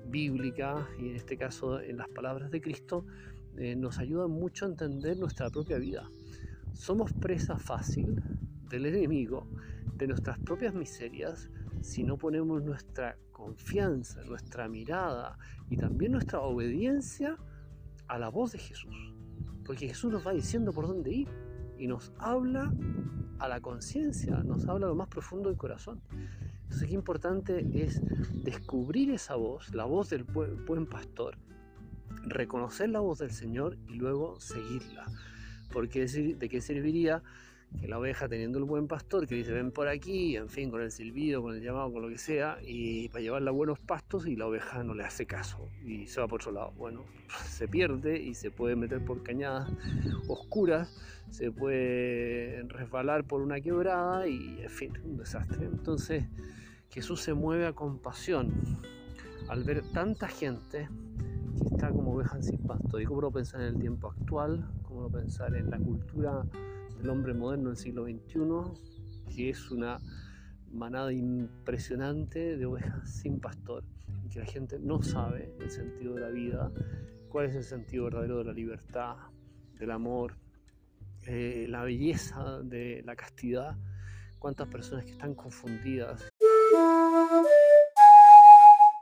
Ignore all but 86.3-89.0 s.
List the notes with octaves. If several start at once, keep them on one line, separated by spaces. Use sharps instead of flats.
A4
E4
D5
G#5